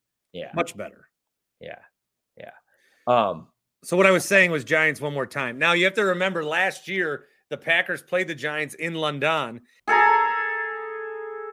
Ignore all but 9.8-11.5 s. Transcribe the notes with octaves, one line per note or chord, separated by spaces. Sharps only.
G#4 A4 G#5 A#5